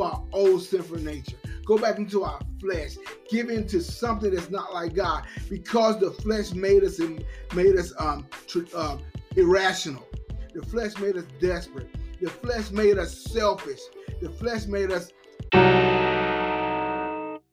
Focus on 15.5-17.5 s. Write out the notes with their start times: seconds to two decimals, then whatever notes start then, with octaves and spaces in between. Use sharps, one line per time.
15.53 C2 F#3 D#4 A4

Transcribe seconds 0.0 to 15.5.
our old sinful nature, go back into our flesh, give into something that's not like God, because the flesh made us and made us um, tr- uh, irrational. The flesh made us desperate. The flesh made us selfish. The flesh made us